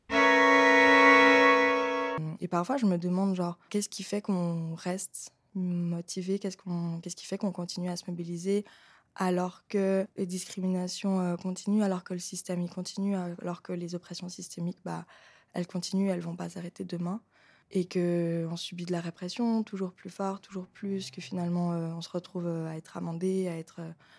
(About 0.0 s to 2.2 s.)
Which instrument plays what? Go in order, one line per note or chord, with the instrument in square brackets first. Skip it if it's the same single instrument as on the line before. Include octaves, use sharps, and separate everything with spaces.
[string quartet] C#4 A#4 B4 C#5 E5 C#6